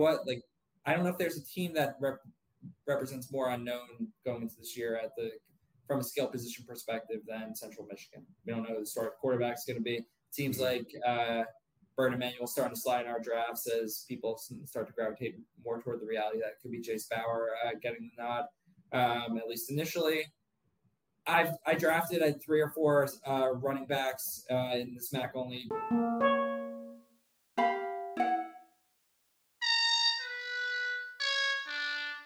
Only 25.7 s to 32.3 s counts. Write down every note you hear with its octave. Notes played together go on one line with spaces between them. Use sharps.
A4
A#3
C#5
G4 F5 B5
E4 F#5
A#5
B4
C#5
D4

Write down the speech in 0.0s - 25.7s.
What like I don't know if there's a team that rep- represents more unknown going into this year at the from a skill position perspective than Central Michigan. We don't know who the quarterback is going to be. Seems like uh, Bert Emanuel starting to slide in our drafts as people start to gravitate more toward the reality that could be Jase Bauer uh, getting the nod, um, at least initially. I've I drafted at three or four uh, running backs uh, in this MAC only